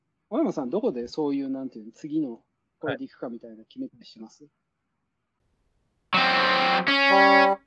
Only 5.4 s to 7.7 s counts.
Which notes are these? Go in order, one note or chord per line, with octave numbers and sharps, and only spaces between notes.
F#3 C4
C#4
G3